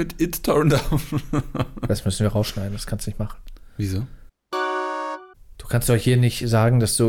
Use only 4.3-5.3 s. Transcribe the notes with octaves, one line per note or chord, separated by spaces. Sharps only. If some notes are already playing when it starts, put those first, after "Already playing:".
D#4 F#4 C#5 D6 F#6